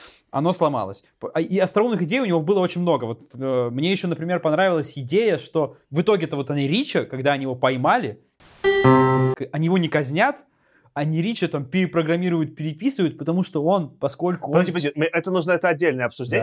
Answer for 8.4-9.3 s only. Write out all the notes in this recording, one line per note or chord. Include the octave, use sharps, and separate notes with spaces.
G4
C3